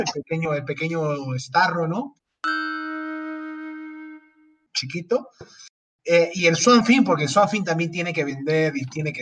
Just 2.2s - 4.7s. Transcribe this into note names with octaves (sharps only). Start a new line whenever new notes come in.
D#4 E6 F#6 G6